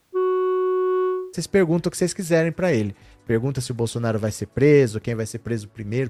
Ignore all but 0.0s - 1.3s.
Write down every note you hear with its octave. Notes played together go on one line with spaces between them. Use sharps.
F#4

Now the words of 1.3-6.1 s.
Vocês perguntam o que vocês quiserem para ele. Pergunta se o Bolsonaro vai ser preso, quem vai ser preso primeiro.